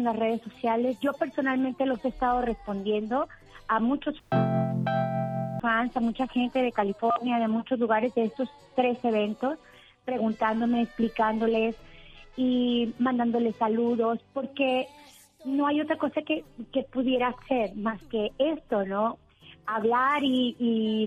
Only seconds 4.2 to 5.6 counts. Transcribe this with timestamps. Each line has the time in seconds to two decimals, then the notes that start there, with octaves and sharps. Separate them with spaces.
4.32 C3 F3 A3 E5 G5
4.86 E5 G5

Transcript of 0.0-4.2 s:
las redes sociales. Yo personalmente los he estado respondiendo a muchos